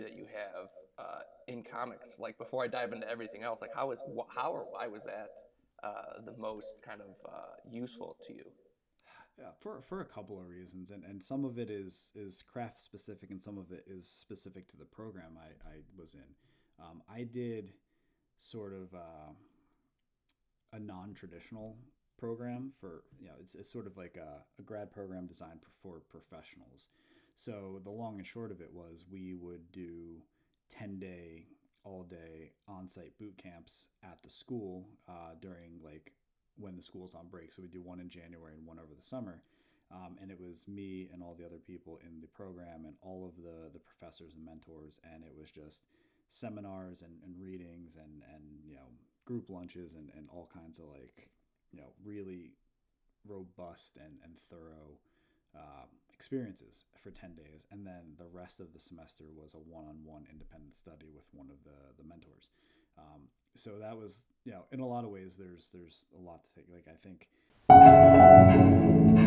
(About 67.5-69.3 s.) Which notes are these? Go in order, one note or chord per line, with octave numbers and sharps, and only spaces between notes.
F#1 F#5
F#1 E5
C#3 E5
E5
F#2 F#5
A1
A2
E3
A2
A3